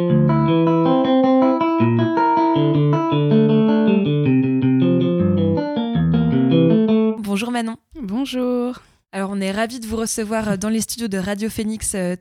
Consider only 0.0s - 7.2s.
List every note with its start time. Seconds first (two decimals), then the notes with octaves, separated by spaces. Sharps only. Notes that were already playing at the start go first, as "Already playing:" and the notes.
Already playing: F3
0.10 D2
0.29 E4
0.48 E3
0.67 E4
0.86 C4
1.05 C4
1.24 C4
1.42 E4
1.61 E4
1.80 A#2
1.99 E4
2.17 A#4
2.37 E4
2.56 D3
2.75 D3
2.93 E4
3.12 D3
3.31 A3
3.49 A3
3.68 D4
3.88 G3
4.06 D3
4.26 C3
4.44 C3
4.62 C3
4.82 F3
5.01 F3
5.20 G2
5.38 E3
5.57 D4
5.76 A#3
5.95 E2
6.14 A#3
6.32 C3
6.51 E3
6.70 A3
6.88 A3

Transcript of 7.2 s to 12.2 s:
Bonjour Manon. Bonjour. Alors on est ravis de vous recevoir euh, dans les studios de Radio Phoenix euh,